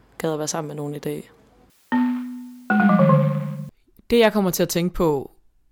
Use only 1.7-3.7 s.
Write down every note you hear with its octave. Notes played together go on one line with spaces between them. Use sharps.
B3
G#3
G3
F3
D#3
D3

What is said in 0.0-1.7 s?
gad at være sammen med nogen i dag.